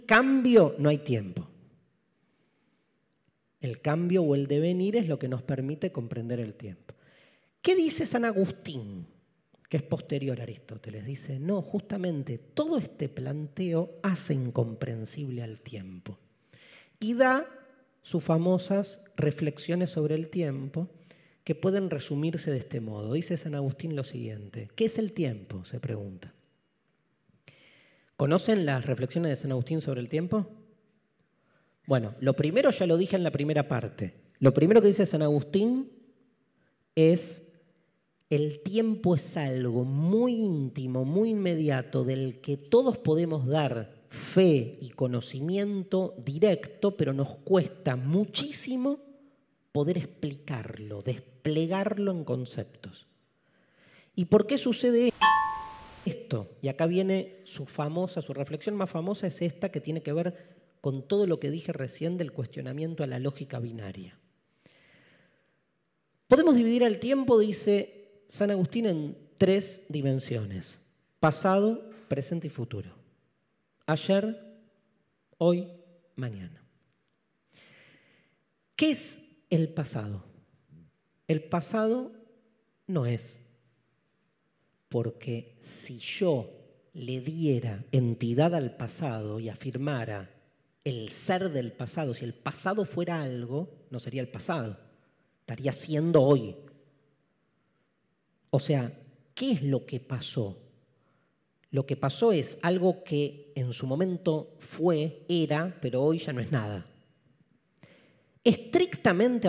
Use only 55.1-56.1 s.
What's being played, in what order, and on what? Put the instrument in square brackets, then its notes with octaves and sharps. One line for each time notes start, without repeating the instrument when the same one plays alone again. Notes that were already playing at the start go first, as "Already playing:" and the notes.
[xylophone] A5 C6 C#6 A6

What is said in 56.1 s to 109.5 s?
esto? Y acá viene su famosa, su reflexión más famosa es esta que tiene que ver con todo lo que dije recién del cuestionamiento a la lógica binaria. Podemos dividir el tiempo, dice San Agustín en tres dimensiones, pasado, presente y futuro. Ayer, hoy, mañana. ¿Qué es el pasado? El pasado no es porque si yo le diera entidad al pasado y afirmara el ser del pasado, si el pasado fuera algo, no sería el pasado, estaría siendo hoy. O sea, ¿qué es lo que pasó? Lo que pasó es algo que en su momento fue, era, pero hoy ya no es nada. Estrictamente